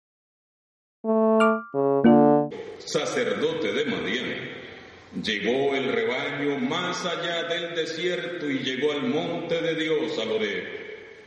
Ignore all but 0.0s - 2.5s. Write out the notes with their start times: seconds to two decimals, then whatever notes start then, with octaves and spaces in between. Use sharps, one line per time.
1.05 A3
1.40 D6 F6
1.74 C#3
2.04 D3 A#3 F4 A4